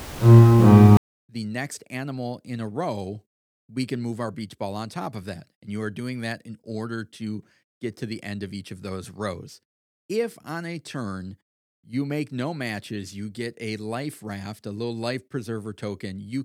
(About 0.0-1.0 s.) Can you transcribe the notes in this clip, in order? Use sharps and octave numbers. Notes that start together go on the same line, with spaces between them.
A#2
G#2